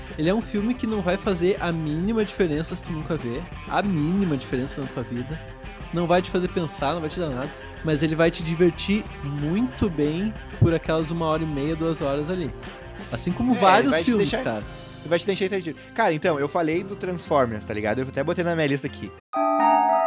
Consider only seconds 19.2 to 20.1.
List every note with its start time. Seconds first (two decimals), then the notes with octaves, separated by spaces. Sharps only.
19.33 D4 E5 G5 D#6
19.59 A3 C#4 F#5 G#5 A#5 A#6
19.89 E5 D#6